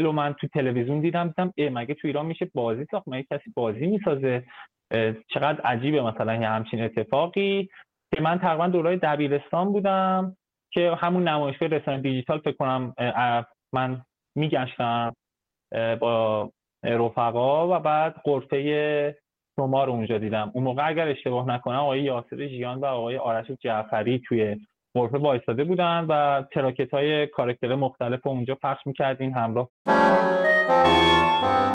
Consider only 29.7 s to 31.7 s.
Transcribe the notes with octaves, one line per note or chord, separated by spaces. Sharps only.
F3 G3 A3 C#4
F#3
D#5
F3 C4
E2 F4 A5 C#6
G2 B3 C4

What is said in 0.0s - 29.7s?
رو من تو تلویزیون دیدم. دیدم مگه تو ایران میشه بازی ساخت؟ مگه کسی بازی می‌سازه؟ چقدر عجیبه مثلا یه همچین اتفاقی. که من تقریبا دورای دبیرستان بودم. که همون نمایشگاه رسانه دیجیتال فکر کنم من میگشتم با رفقا و بعد قرفه شما رو اونجا دیدم. اون موقع اگر اشتباه نکنم آقای یاسر ژیان و آقای آرش جعفری توی غرفه وایستاده بودن و تراکت های کارکتر مختلف اونجا پخش می‌کردین همراه